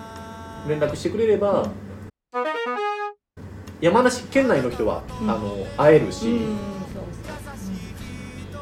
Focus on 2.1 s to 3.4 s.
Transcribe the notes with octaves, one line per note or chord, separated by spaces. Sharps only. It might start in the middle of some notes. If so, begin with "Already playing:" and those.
B3
D#4
A#4
B3
G#4